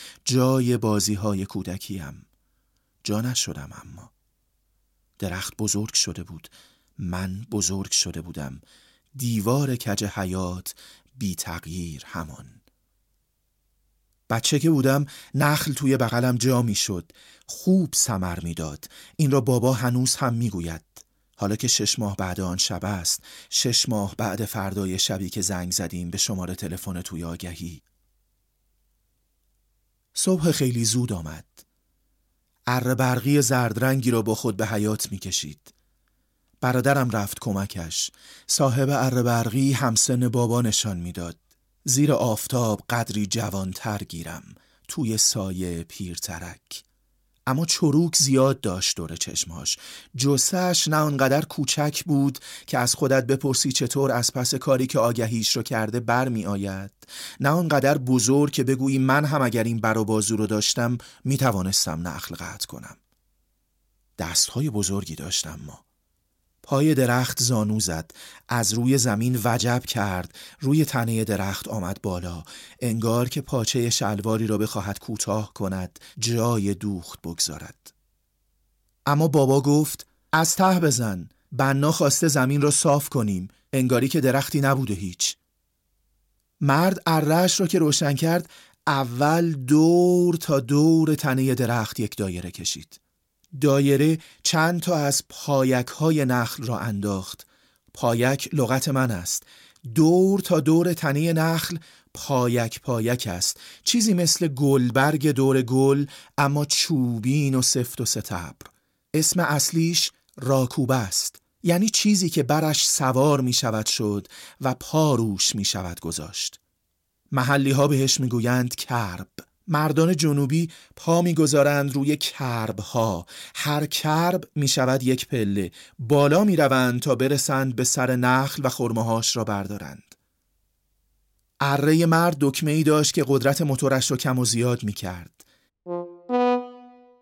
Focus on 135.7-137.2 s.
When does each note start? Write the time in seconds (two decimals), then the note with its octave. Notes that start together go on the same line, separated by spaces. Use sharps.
135.88 F3
136.30 B3